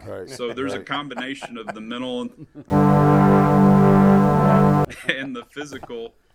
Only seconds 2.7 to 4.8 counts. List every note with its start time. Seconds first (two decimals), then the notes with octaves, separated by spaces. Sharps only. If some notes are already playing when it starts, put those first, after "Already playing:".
Already playing: G2 D3
2.81 G3
3.52 G3
4.24 F#3 A3